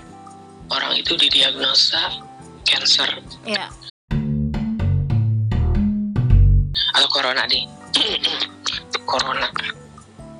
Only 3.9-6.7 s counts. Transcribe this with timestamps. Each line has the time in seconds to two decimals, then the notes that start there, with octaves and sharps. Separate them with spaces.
4.11 D2
4.54 A3
4.79 F#1
5.10 A2
5.51 D#1
5.75 G#3
6.16 B2
6.30 F#1